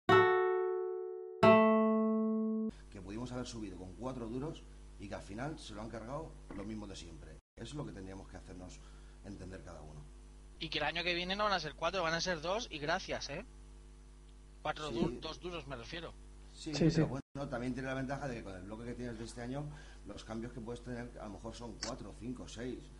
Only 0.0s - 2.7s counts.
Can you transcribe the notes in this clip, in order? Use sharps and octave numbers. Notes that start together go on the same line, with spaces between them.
F#4 A4
A3